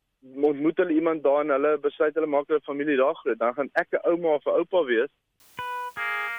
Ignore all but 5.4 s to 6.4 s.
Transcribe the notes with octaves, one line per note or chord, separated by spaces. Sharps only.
B4
A#3 G#4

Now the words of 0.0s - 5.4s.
ontmoet hulle iemand daar en hulle besluit hulle maak 'n familie daar groot. Dan gaan ek 'n ouma of 'n oupa wees